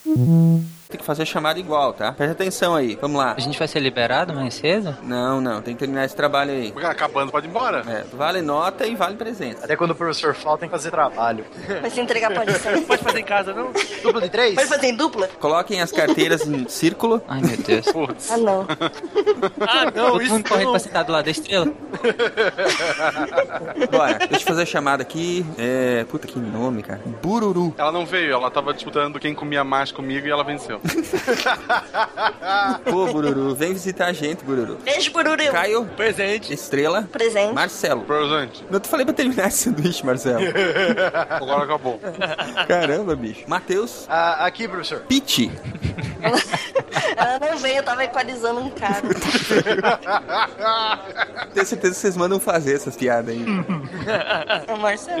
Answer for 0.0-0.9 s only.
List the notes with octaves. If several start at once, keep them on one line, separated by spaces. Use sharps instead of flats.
D#4
B2
E3